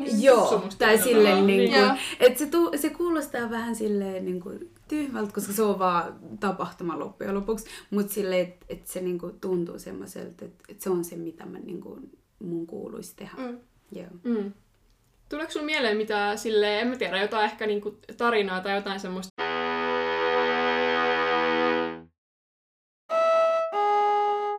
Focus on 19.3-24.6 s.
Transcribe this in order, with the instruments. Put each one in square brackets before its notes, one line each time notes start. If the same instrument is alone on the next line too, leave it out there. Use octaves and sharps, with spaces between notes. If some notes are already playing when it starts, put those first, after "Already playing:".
[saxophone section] E2 B3
[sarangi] E5
G#4